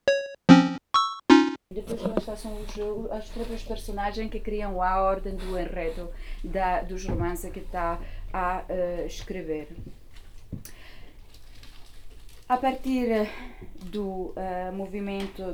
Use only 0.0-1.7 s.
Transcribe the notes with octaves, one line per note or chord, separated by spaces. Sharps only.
C#5
F3 C4 C#4
C#6 E6
C#4 D#4 F4